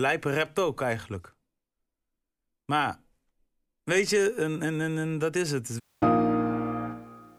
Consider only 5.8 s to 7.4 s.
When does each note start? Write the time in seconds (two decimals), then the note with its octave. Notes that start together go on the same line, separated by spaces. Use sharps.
6.02 A#1 A#2 A#3 D#4 F5 D#6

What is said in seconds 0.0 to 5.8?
Lijpen rapt ook eigenlijk. Maar, weet je, en, en, en, en dat is het.